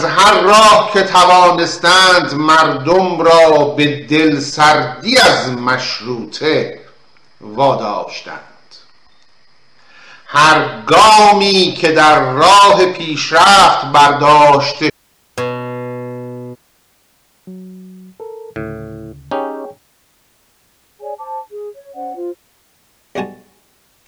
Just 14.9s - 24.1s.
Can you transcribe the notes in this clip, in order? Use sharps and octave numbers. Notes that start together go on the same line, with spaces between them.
B2
F#3
A4 A#4
D2 A2 C#3
C#4 D#4 G4 G#4 C#5 G5
G#4 C#5 D5 G#5
C5 A5 D6
G#4
C#5
C#4 C5 D5 F#5
F4 C5
B1 G3 G#3 F#4 G#5 A5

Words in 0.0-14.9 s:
هر راه که توانستند مردم را به دل سردی از مشروطه واداشتند. هر گامی که در راه پیشرفت برداشته